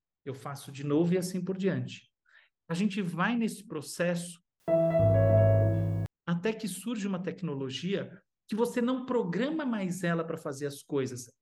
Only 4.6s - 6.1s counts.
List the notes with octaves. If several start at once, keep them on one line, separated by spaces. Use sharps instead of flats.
E3 E5
E5
G#1
C#5
G#2 E5
C#5
E3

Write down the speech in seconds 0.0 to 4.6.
eu faço de novo e assim por diante. A gente vai nesse processo